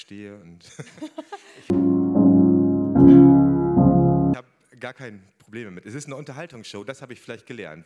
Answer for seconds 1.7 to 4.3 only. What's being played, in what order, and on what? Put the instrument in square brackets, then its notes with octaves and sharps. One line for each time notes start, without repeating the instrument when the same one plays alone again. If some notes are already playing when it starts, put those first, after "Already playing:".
Already playing: [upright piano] G#2 F#3 C#4 F4
G#2 F#3 C#4 F4
C#2 C#3 F3
C#2 C#3 F3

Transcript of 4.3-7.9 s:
habe gar kein Problem damit. Es ist eine Unterhaltungsshow, das habe ich vielleicht gelernt,